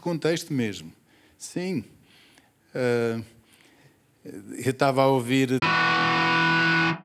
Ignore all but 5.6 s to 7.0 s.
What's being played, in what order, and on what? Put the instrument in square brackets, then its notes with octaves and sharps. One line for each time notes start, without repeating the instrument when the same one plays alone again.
[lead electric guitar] E3 F#4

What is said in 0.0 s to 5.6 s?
contexto mesmo. Sim. Uh, eu estava a ouvir